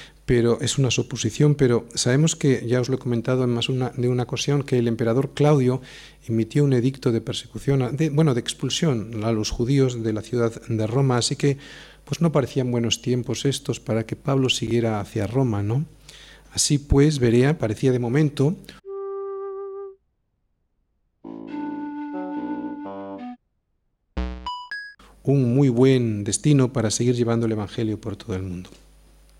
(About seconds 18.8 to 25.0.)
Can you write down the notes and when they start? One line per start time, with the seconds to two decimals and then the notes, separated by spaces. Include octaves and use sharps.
18.85 G4
21.24 A1
21.49 D4
22.13 F#3
22.37 B1
22.85 G2
23.18 B3
24.17 B1
24.46 B5
24.71 G#6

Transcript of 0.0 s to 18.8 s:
pero es una suposición, pero sabemos que, ya os lo he comentado en más de una ocasión, que el emperador Claudio emitió un edicto de persecución, de, bueno, de expulsión a los judíos de la ciudad de Roma, así que pues no parecían buenos tiempos estos para que Pablo siguiera hacia Roma, ¿no? Así pues, Berea parecía de momento